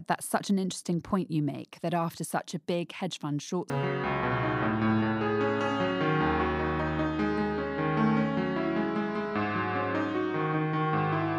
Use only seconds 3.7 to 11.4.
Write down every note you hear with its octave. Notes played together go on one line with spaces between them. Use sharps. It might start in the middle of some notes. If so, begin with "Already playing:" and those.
Already playing: C#3 B3
F#3
C#2
B2
D#4
A2
A2
A2
G#4
C#4
C#4
F#3
D#3
D#2
F#4
D#4
D#4
D#4
G#3
G#3
C#4
D#3
A3
C#4
F#3
E4
G#3
G#3
G#3
G#2
F#3
C#4
D#4
F#4
D#3
D#3
D#3
G#2
E4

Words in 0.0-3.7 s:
That's such an interesting point you make that after such a big hedge fund short